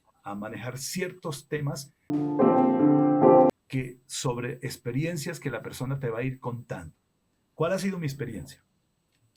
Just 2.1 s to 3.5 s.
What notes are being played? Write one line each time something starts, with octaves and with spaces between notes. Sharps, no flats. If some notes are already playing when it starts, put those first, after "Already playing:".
Already playing: D3 F3
F3 C4 G4 C5
D3
F3 C4 G4 C5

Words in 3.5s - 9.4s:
que sobre experiencias que la persona te va a ir contando. ¿Cuál ha sido mi experiencia?